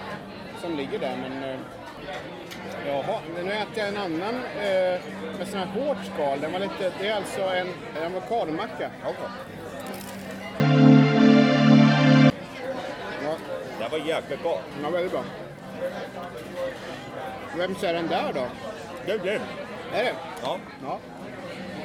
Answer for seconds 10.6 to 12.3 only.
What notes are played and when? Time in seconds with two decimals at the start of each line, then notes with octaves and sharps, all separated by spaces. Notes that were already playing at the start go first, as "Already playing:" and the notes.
Already playing: D3 A3 C4 F5
11.13 D5
11.80 C5